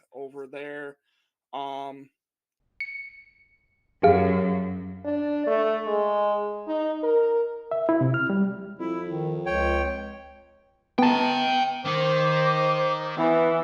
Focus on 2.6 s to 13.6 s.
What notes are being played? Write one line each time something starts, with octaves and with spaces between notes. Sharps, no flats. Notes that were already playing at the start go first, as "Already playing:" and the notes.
C#7
F#2 G4 G#4 F5
D4
A3
G#3
D#4
A#4
E5
E4
C3
F6
G3
F2 E4
D#3
C#2 C#5 G5
B3 G5 A5 A#5
D#3 D#4 C5 D6
E3 B3 B4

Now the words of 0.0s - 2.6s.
over there. Um,